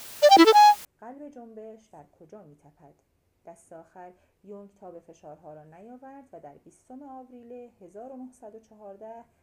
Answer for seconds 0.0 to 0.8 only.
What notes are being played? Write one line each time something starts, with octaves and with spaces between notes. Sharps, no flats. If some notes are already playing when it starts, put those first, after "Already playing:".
D5
G5
E4
A4
G#5